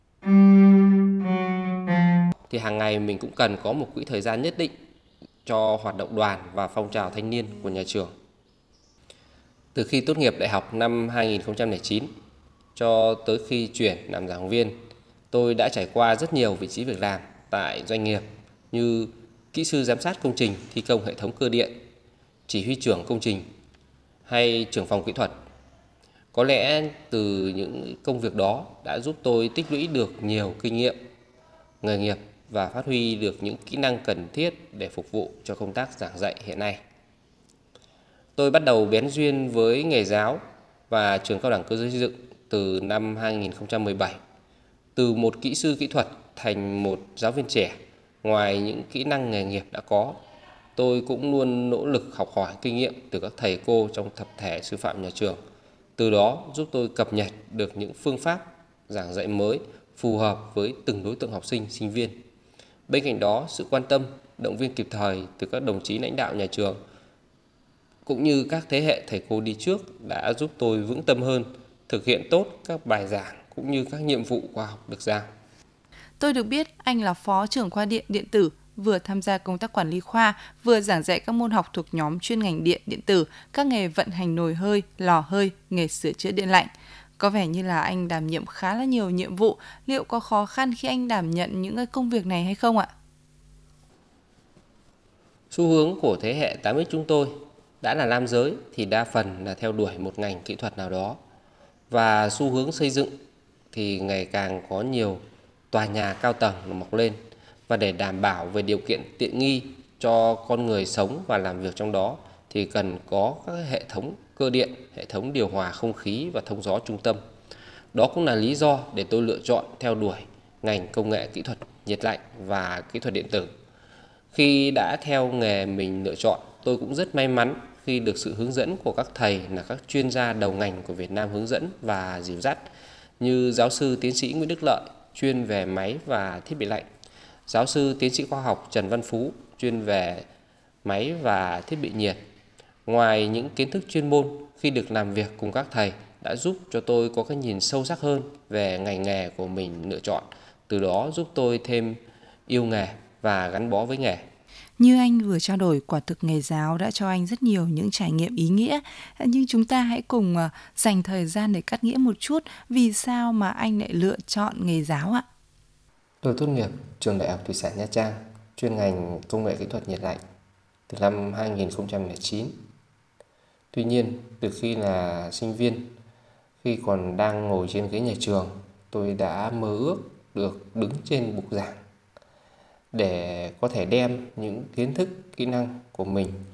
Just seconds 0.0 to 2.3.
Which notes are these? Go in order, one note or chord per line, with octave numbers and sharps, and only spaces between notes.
G3
F#3
F3